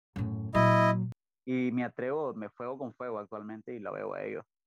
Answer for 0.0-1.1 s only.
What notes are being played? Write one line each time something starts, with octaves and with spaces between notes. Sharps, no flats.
F#2 A2
A#2 F#3 E4 D#5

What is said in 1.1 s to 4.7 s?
Y me atrevo, me fuego con fuego actualmente y la veo a ellos.